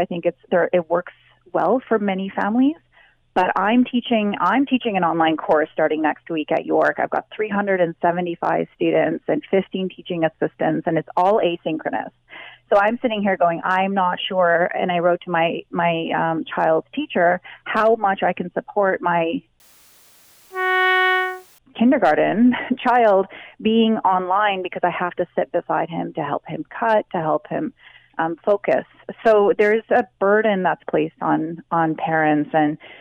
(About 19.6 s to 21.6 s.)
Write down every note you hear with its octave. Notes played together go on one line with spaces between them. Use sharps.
F#4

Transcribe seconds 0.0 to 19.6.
I think it's there. It works well for many families. But I'm teaching. I'm teaching an online course starting next week at York. I've got 375 students and 15 teaching assistants, and it's all asynchronous. So I'm sitting here going, I'm not sure. And I wrote to my my um, child's teacher how much I can support my